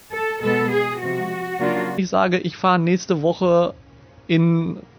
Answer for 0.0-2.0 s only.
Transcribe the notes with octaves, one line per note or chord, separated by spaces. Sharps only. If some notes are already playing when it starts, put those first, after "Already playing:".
A4
B2 G#3 B3 A4
G#4
C3 F3 G#3 F#4
C#3 F#3 A#3 D4 F4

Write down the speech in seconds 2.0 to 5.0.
ich sage, ich fahre nächste Woche in